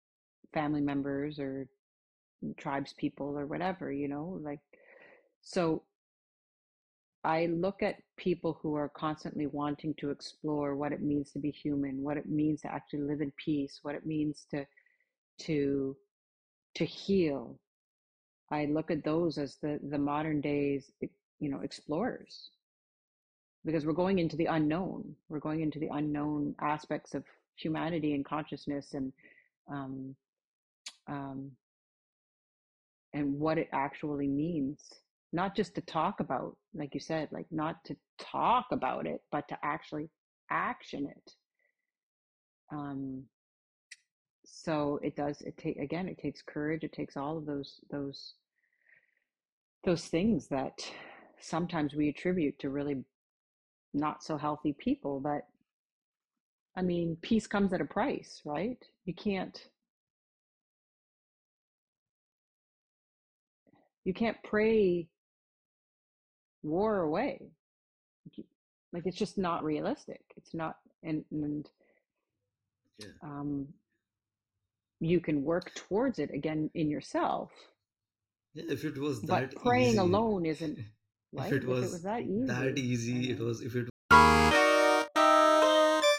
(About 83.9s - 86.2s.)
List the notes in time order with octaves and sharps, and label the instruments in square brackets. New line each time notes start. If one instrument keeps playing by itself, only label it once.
[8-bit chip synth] D#2 A#3 G#4 [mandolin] B5 C#6 F6
[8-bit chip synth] D#4 A#4 [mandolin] F#4 D#5 [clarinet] D5
[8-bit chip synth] D#4 [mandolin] E4 G4 [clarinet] D#5
[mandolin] C5
[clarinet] D5 [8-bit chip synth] D6 A6